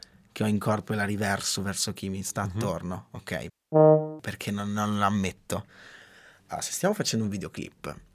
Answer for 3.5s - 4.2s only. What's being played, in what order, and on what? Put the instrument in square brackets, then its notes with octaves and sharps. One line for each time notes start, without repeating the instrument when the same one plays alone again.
[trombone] D#3